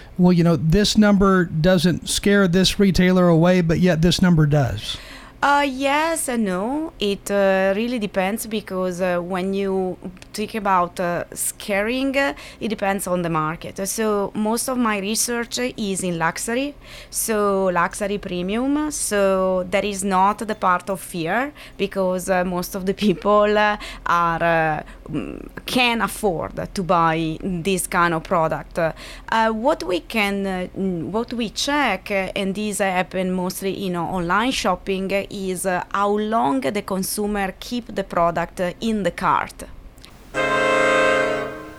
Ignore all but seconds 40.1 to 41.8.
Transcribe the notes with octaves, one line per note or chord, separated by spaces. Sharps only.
C#3 A3 D#4 C5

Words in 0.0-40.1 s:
well, you know, this number doesn't scare this retailer away, but yet this number does? Uh, yes and no. It uh, really depends because uh, when you think about uh, scaring, it depends on the market. So most of my research is in luxury, so luxury premium. So that is not the part of fear because uh, most of the people uh, are uh, can afford to buy this kind of product. What we can, what we check, and these happen mostly in online shopping, is uh, how long the consumer keep the product in the cart